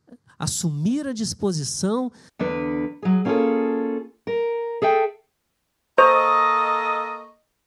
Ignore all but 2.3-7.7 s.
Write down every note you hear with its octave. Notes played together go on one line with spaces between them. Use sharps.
E2 D3 D4 B4
F#3 G#4
A#3 C#4 F4 F#4 G#4 A4
A#4
G#4 A4 E5 G5 A5
A#3 A4 C5 D#5 C#6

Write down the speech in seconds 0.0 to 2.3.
assumir a disposição